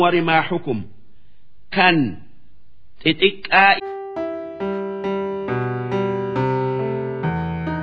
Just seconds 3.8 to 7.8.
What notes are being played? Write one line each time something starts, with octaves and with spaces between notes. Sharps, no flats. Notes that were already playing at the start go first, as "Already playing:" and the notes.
Already playing: G4
E4
G3
G3
B2
G3
C3
A3
E2
D#4